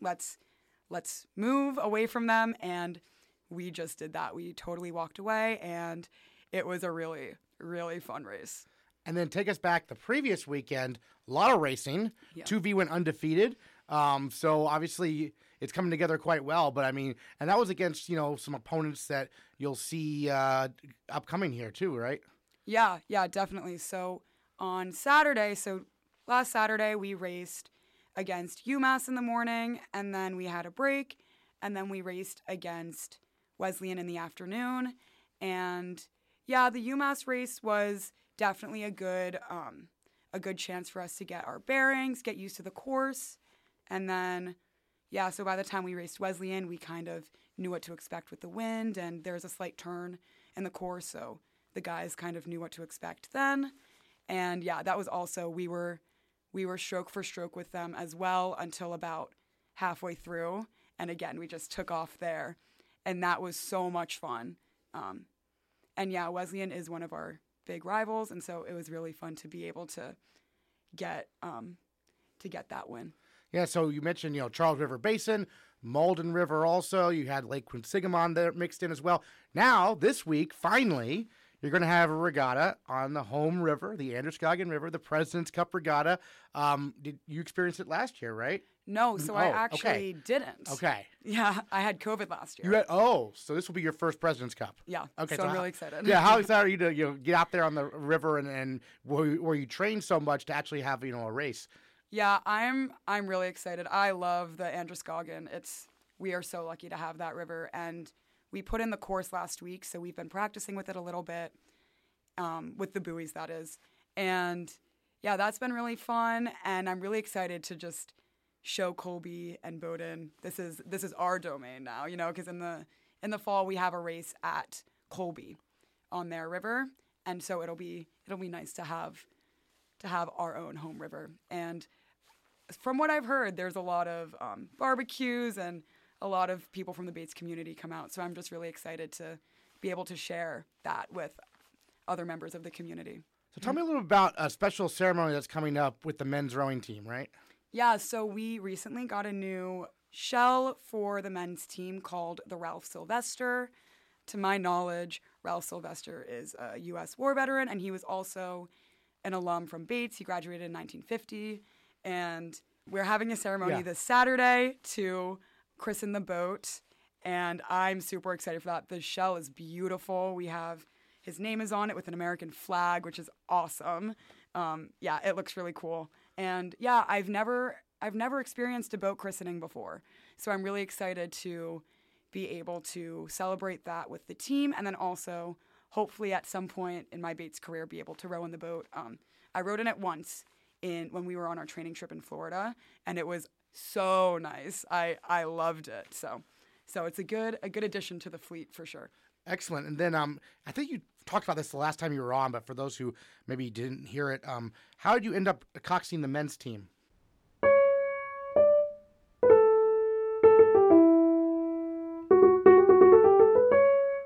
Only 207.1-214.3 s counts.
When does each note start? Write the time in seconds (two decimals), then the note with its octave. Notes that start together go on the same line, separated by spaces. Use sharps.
207.63 C#5
208.56 D5
209.43 B4
209.50 A4
210.43 A4
210.59 A4
210.75 G4
210.90 E4
212.31 F#4
212.42 F#4
212.66 F#4
212.77 G4
212.89 F#4
213.01 F#4
213.12 A4
213.24 G4
213.39 A4
213.55 B4
213.72 C#5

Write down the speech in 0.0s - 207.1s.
Let's let's move away from them and we just did that. We totally walked away, and it was a really, really fun race. And then take us back the previous weekend, a lot of racing. Yeah. 2V went undefeated. Um, so obviously it's coming together quite well. But I mean, and that was against, you know, some opponents that you'll see uh, upcoming here too, right? Yeah, yeah, definitely. So on Saturday, so last Saturday, we raced against UMass in the morning, and then we had a break, and then we raced against Wesleyan in the afternoon. And yeah, the UMass race was definitely a good um, a good chance for us to get our bearings, get used to the course, And then, yeah, so by the time we raced Wesleyan, we kind of knew what to expect with the wind, and there was a slight turn in the course, so the guys kind of knew what to expect then. And yeah, that was also we were we were stroke for stroke with them as well until about halfway through, and again we just took off there, and that was so much fun. Um, and yeah, Wesleyan is one of our big rivals, and so it was really fun to be able to get um, to get that win. Yeah, so you mentioned, you know, Charles River Basin, Malden River also. You had Lake Quinsigamond there mixed in as well. Now, this week, finally, you're going to have a regatta on the home river, the Androscoggin River, the President's Cup Regatta. Um, did you experience it last year, right? No, so I Oh, actually okay. didn't. Okay. Yeah, I had COVID last year. You had, oh, so this will be your first President's Cup. Yeah, Okay. so I'm how- really excited. Yeah. How excited are you to you know get out there on the river and and where you, where you train so much to actually have you know a race? Yeah, I'm I'm really excited. I love the Androscoggin. It's we are so lucky to have that river, and we put in the course last week, so we've been practicing with it a little bit, um, with the buoys that is, and yeah, that's been really fun, and I'm really excited to just show Colby and Bowdoin this is this is our domain now, you know, because in the in the fall we have a race at Colby on their river, and so it'll be it'll be nice to have to have our own home river. And from what I've heard, there's a lot of um, barbecues and a lot of people from the Bates community come out. So I'm just really excited to be able to share that with other members of the community. So tell me a little about a special ceremony that's coming up with the men's rowing team, right? Yeah, so we recently got a new shell for the men's team called the Ralph Sylvester. To my knowledge, Ralph Sylvester is a U.S. war veteran, and he was also an alum from Bates. He graduated in 1950, and we're having a ceremony Yeah. this Saturday to christen the boat, and I'm super excited for that. The shell is beautiful. We have his name is on it with an American flag, which is awesome. Um, yeah, it looks really cool. And yeah, I've never I've never experienced a boat christening before, so I'm really excited to be able to celebrate that with the team, and then also hopefully at some point in my Bates career be able to row in the boat. Um, I rowed in it once in when we were on our training trip in Florida, and it was so nice. I I loved it. So so it's a good a good addition to the fleet for sure. Excellent. And then um, I think you talked about this the last time you were on, but for those who maybe didn't hear it, um, how did you end up coxing the men's team?